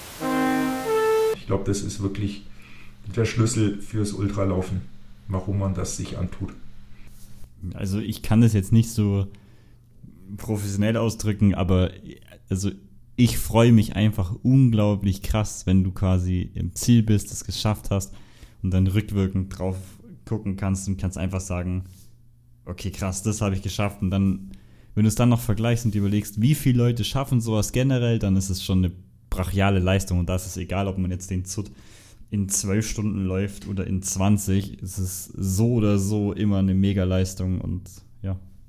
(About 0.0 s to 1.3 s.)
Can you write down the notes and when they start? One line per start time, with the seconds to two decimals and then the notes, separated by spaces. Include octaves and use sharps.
0.20 D#3 C4
0.87 A4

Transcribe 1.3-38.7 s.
Ich glaube, das ist wirklich der Schlüssel fürs Ultralaufen, warum man das sich antut. Also ich kann das jetzt nicht so professionell ausdrücken, aber also ich freue mich einfach unglaublich krass, wenn du quasi im Ziel bist, es geschafft hast und dann rückwirkend drauf gucken kannst und kannst einfach sagen, okay, krass, das habe ich geschafft und dann wenn du es dann noch vergleichst und überlegst, wie viele Leute schaffen sowas generell, dann ist es schon eine brachiale Leistung. Und da ist es egal, ob man jetzt den Zut in zwölf Stunden läuft oder in 20. Es ist so oder so immer eine Mega-Leistung. Und ja,